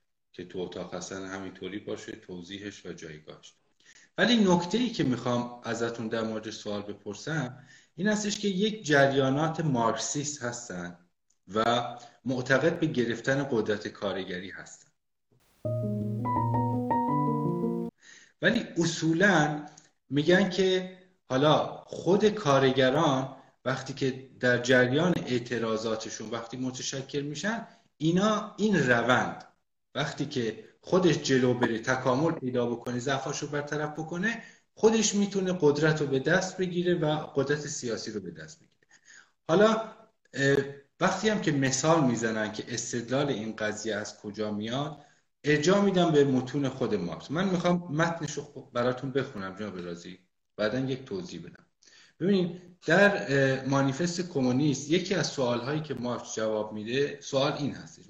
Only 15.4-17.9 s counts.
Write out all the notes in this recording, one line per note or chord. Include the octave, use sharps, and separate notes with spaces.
A#2 D#5
G#3
A#2
B3
B5
A#2 A#5
B3 A#5
B3
B3 A#5
D3 B5
A#3
F3
A#3